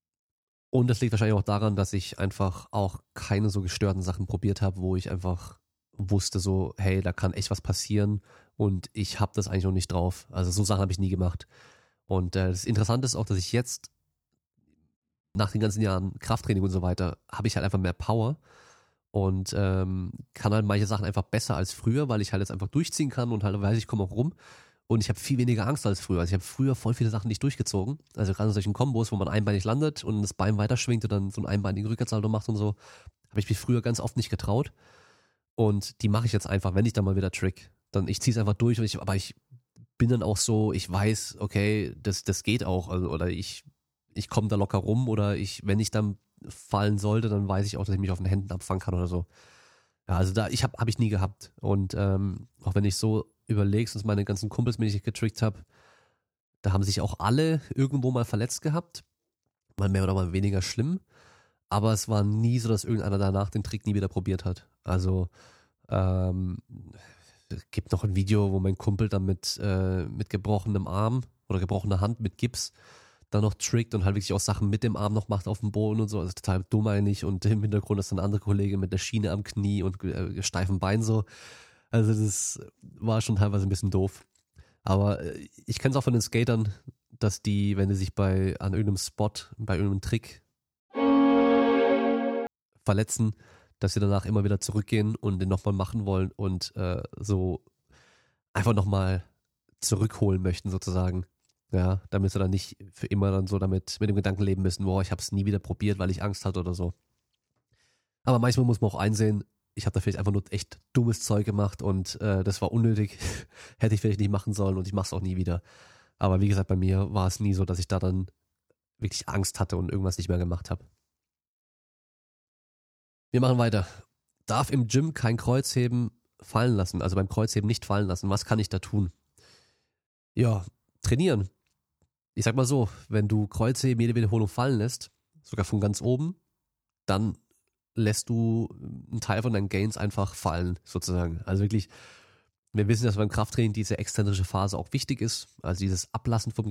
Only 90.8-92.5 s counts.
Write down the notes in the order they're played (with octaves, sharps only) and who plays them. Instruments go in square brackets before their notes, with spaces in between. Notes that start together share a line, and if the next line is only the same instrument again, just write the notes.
[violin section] A#3 C#4 G4 C#5